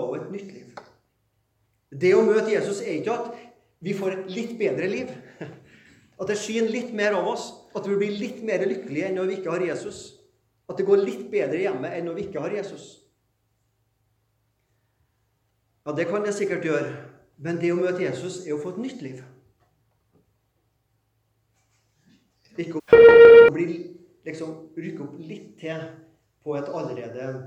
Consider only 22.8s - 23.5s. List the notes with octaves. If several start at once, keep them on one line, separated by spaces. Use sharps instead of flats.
A#4
A#4
A#4